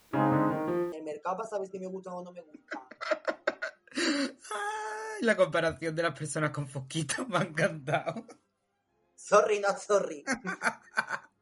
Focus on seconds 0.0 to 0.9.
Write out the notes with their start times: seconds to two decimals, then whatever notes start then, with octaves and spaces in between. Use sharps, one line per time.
0.12 C#3 G#3 C4 D#4
0.32 D3
0.50 D#3
0.67 F3